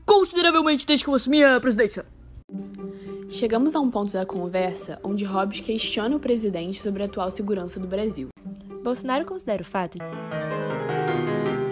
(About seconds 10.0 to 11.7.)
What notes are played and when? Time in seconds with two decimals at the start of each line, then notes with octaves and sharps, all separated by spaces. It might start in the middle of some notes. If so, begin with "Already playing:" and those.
Already playing: E3 E5
10.12 A3
10.31 D#3 D#5
10.41 D5
10.50 G#3 C5
10.60 B4
10.70 C3 A#4
10.79 G#4
10.89 D#3 F#4
10.98 G4
11.08 B2 F4
11.27 G#3
11.46 C3 G4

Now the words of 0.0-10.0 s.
consideravelmente desde que eu assumi a presidência. Chegamos a um ponto da conversa onde Hobbes questiona o presidente sobre a atual segurança do Brasil. Bolsonaro considera o fato